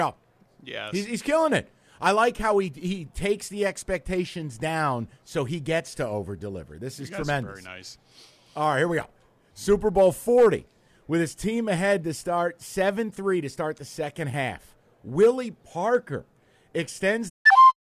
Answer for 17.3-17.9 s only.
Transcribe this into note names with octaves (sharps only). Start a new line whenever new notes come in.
A6
G5
C6